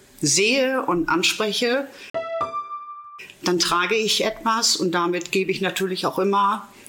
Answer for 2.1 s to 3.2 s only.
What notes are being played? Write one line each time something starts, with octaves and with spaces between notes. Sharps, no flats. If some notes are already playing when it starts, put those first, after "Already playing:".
E5
D6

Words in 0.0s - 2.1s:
sehe und anspreche,